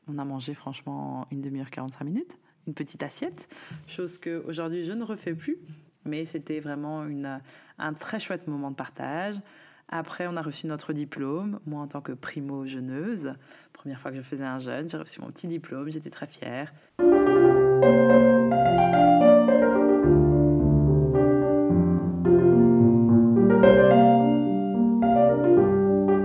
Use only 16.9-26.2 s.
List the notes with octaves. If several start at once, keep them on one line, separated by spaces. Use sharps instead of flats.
D4 F4
G4
C3 G4
F4
G4
C3
A#3 C5
A#3 C5
C3
F5
F3 F5
G5
D4 F5
A#3 D5
D4 C5
A#4
D4 G4
G4
D2 F4
D4
D2
C3
D4 G4
D4
F2
F2
C3 F4
F4
A#3
A#2
A#2
G3 G4
A#4
C3 C5
D5
A#3 F5
D4
G3
A#3
C3 F5
D5
D4 A#4
F4
G2 G4
D4
G4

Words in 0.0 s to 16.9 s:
On a mangé franchement une demi-heure, 45 minutes une petite assiette, chose que aujourd'hui je ne refais plus. Mais c'était vraiment une, un très chouette moment de partage. Après, on a reçu notre diplôme. Moi, en tant que primo-jeuneuse, première fois que je faisais un jeûne, j'ai reçu mon petit diplôme. J'étais très fière.